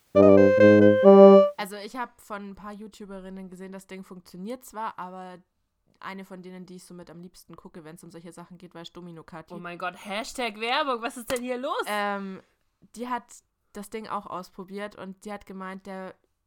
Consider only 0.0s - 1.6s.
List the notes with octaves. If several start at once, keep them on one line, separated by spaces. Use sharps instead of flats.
G2 D5
D#5
D5
C5
G#2 C5
C5
G3 D5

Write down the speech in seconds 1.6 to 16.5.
Also ich habe von ein paar YouTuberinnen gesehen, das Ding funktioniert zwar, aber eine von denen, die ich so mit am liebsten gucke, wenn es um solche Sachen geht, war Domino Kati. Oh mein Gott, Hashtag Werbung, was ist denn hier los? Ähm, die hat das Ding auch ausprobiert und die hat gemeint, der,